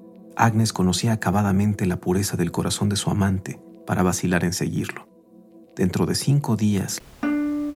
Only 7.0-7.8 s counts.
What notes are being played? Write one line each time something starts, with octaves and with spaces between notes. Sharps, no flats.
D4